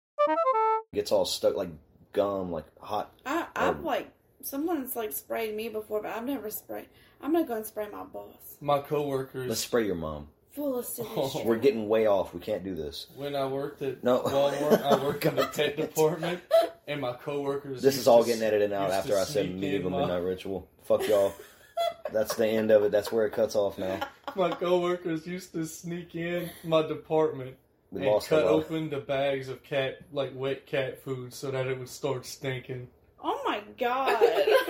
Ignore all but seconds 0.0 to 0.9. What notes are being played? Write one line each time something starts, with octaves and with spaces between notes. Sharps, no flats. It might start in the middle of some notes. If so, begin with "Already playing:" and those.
D5
D#4
E5
C5
A4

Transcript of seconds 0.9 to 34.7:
gets all stuck like gum, like hot. I, I've Oh. like someone's like sprayed me before, but I've never sprayed. I'm not going to spray my boss. My coworkers. Let's spray your mom. Full of silly Oh. We're getting way off. We can't do this. When I worked at No. Walmart, I worked in the God pet it. department, and my coworkers. This is all getting edited out after I said sneak medieval in my- midnight ritual. Fuck y'all. That's the end of it. That's where it cuts off now. My coworkers used to sneak in my department We and lost cut open the bags of cat, like wet cat food, so that it would start stinking. Oh my god.